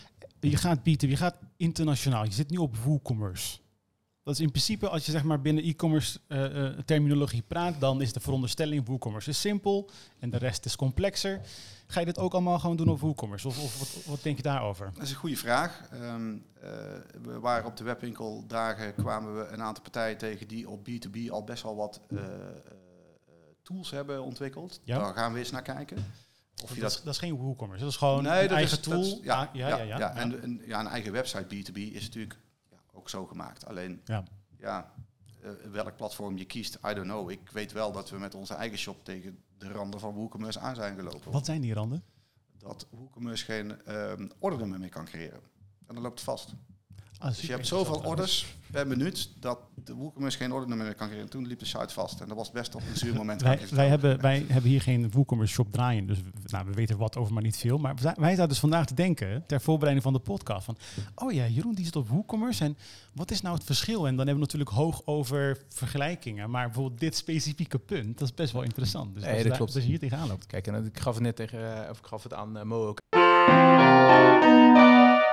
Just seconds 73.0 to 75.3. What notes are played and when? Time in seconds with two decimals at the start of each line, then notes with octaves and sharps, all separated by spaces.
73.13 F3 A4 A5
73.48 E3 C4 G5
73.78 C3 F4 A#4 D5
74.09 D#4 F#4 G4 A5 A6
74.42 B3 D#4 A#5
74.75 D5 D#5 F#5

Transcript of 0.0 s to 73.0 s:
Je gaat bieden, je gaat internationaal. Je zit nu op WooCommerce. Dat is in principe, als je zeg maar binnen e-commerce eh, eh, terminologie praat, dan is de veronderstelling WooCommerce is simpel en de rest is complexer. Ga je dit ook allemaal gewoon doen op WooCommerce? Of, of wat, wat denk je daarover? Dat is een goede vraag. Ehm, eh, we waren op de webwinkeldagen, kwamen we een aantal partijen tegen die op B2B al best wel wat tools hebben ontwikkeld. Ja. Daar gaan we eens naar kijken. Of dat, dat is, dat is geen WooCommerce. Dat is gewoon Nee, een dat eigen is- tool. dat is- ja, Ah, ja, ja, ja, ja. En, en ja, een eigen website B2B is natuurlijk ja, ook zo gemaakt. Alleen, Ja. ja, eh, welk platform je kiest, I don't know. Ik weet wel dat we met onze eigen shop tegen de randen van WooCommerce aan zijn gelopen. Wat zijn die randen? Dat WooCommerce geen ordernummer meer kan creëren. En dan loopt het vast. Ah, Dus je hebt zoveel orders per minuut dat de WooCommerce geen ordernummer meer kan creëren. Toen liep de site vast en dat was best op een zuur moment. Wij, wij, hebben, wij hebben hier geen WooCommerce shop draaien, dus we- nou, we weten er wat over, maar niet veel. Maar wij- wij zaten dus vandaag te denken, ter voorbereiding van de podcast, van oh ja, Jeroen die zit op WooCommerce en wat is nou het verschil? En dan hebben we natuurlijk hoog over vergelijkingen, maar bijvoorbeeld dit specifieke punt, dat is best wel interessant. Dus Nee, dat daar- klopt. als je hier tegenaan loopt. Kijk, en ik gaf het net tegen, of ik gaf het aan eh, Mo ook